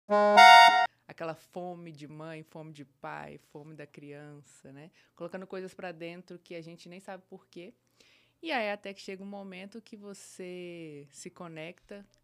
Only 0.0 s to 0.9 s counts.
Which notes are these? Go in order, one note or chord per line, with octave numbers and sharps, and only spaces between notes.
G#3
F5 F#5 A#5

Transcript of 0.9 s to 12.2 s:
aquela fome de mãe, fome de pai, fome da criança, né? Colocando coisas para dentro que a gente nem sabe por quê. E aí até que chega um momento que você se conecta